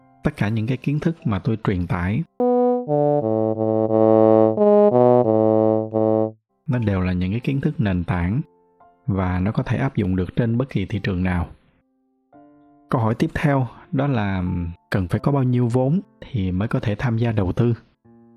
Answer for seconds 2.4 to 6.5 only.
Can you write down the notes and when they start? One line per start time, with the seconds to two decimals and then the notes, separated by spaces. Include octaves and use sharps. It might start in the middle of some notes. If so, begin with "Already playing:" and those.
Already playing: B3
2.88 D3
3.22 A2
3.56 A2
3.89 A2
4.57 G#3
4.91 B2
5.25 A2
5.93 A2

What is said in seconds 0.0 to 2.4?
tất cả những cái kiến thức mà tôi truyền tải,